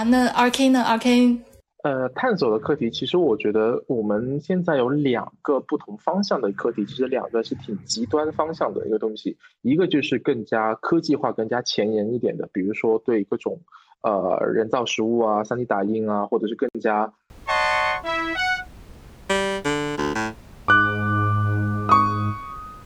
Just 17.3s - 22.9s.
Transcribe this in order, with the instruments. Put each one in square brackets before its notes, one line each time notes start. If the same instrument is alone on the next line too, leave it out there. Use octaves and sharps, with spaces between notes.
[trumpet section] C#5 D#5 F#5 A5 C6 C#6
E4 E5
F#5
[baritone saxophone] G3
D3
D2
A2
[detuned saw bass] G#2 [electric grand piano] D6 F#6
[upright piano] C#6 D#6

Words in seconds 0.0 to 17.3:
那 R K 呢？R K，呃，探索的课题，其实我觉得我们现在有两个不同方向的课题，其实两个是挺极端方向的一个东西。一个就是更加科技化、更加前沿一点的，比如说对各种 呃人造食物啊、三 D 打印啊，或者是更加。